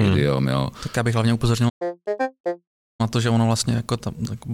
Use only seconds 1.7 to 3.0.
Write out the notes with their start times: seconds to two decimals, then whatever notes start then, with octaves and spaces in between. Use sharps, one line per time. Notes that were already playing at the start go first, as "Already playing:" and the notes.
1.81 F3
2.07 G#3
2.20 C4
2.46 F3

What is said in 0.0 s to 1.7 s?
hmm. idiom. Jo. Tak já bych hlavně upozornil